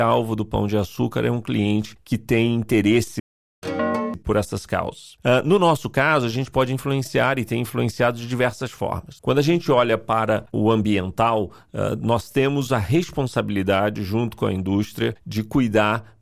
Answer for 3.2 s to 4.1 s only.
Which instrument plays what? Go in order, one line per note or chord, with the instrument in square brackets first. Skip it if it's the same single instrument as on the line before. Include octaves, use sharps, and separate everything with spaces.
[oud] F#2 D#3 C#4
[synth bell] A#3
[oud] A4